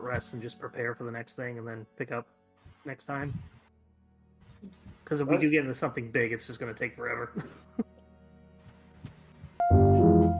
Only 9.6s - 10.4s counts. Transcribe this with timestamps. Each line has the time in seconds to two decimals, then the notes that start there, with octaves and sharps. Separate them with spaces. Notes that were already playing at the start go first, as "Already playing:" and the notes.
Already playing: F5
9.70 G1 G2 G3
9.99 F2 E3 G#3